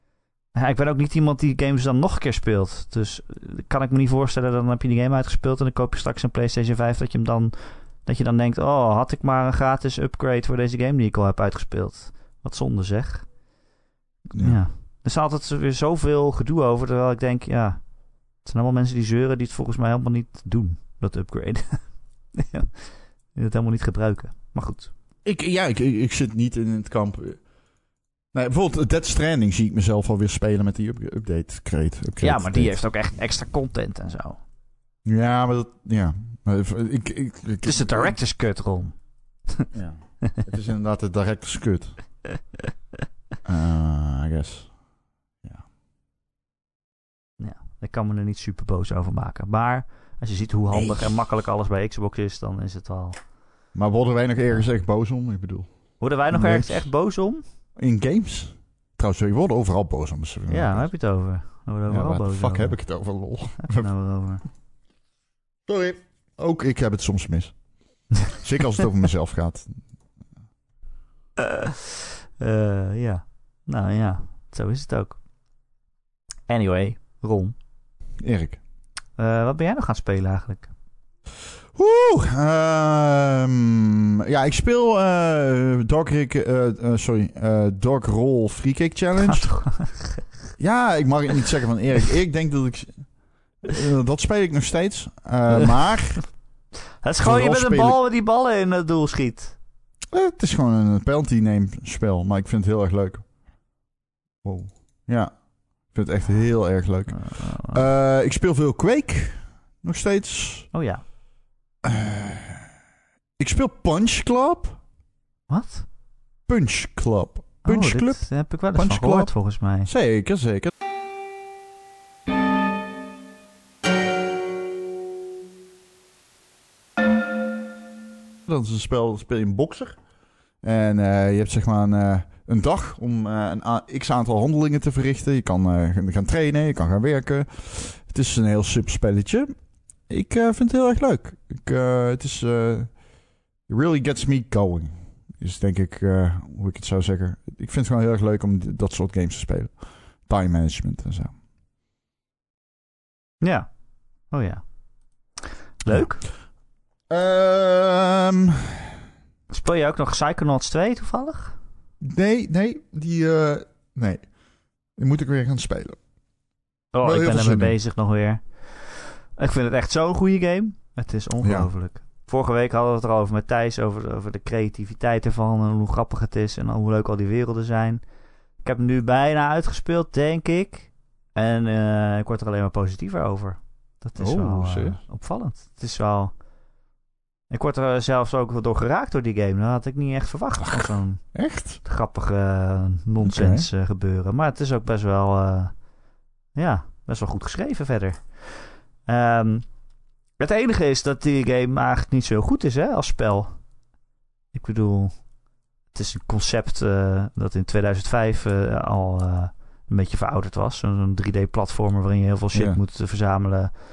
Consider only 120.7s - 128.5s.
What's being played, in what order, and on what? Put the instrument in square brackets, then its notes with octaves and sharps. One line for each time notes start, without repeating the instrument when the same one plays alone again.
[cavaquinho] G4
[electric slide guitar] G3 A4 [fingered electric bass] C4 [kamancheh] D#5 A5
[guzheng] F#3 A#4 G5
[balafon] A3 C5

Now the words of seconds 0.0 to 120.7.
Ja, ik ben ook niet iemand die games dan nog een keer speelt. Dus eh, kan ik me niet voorstellen, dan heb je die game uitgespeeld en dan koop je straks een PlayStation 5 dat je hem dan dat je dan denkt, oh, had ik maar een gratis upgrade voor deze game die ik al heb uitgespeeld. Wat zonde zeg. Ja. Ja. Er is altijd weer zoveel gedoe over, terwijl ik denk, ja, het zijn allemaal mensen die zeuren die het volgens mij helemaal niet doen, dat upgrade. ja, die het helemaal niet gebruiken. Maar goed. Ik, ja, ik, ik, zit niet in het kamp. Nee, bijvoorbeeld Dead Stranding zie ik mezelf alweer spelen met die up- update crate. upgrade ja, maar die heeft ook echt extra content en zo. Ja, maar dat... Ja. Ik, ik, Het is de director's cut, Ron. Ja. het is inderdaad de director's cut. Uh, I guess. Ik kan me er niet super boos over maken. Maar als je ziet hoe handig Nee. en makkelijk alles bij Xbox is, dan is het al... Maar worden wij nog ergens echt boos om? Ik bedoel, Worden wij nog ergens echt boos om? in games? Trouwens, we worden overal boos om. Ja, waar heb je het over? We worden ja, overal de boos fuck over. heb ik het over, lol? Heb je het nou over? Sorry. Ook ik heb het soms mis. Zeker als het over mezelf gaat. Eh, ja. Nou ja, zo is het ook. Anyway, Ron. Erik. eh, wat ben jij nog gaan spelen eigenlijk? Oeh, ehm, ja, ik speel Dog, Rick, eh, eh, sorry, Dog Roll Free Kick Challenge. Ja, ik mag het niet zeggen van Erik. Ik denk dat ik... dat speel ik nog steeds. Maar Het is gewoon je met een bal die ballen in het doel schiet. het is gewoon een penalty name spel. Maar ik vind het heel erg leuk. Wow. Ja, ik vind het echt heel erg leuk. Ik speel veel Quake. Nog steeds. oh ja. Eh, ik speel Punch Club. Wat? Punch Club. Punch oh, dit Club. heb ik wel eens Punch van gehoord volgens mij. Zeker, zeker.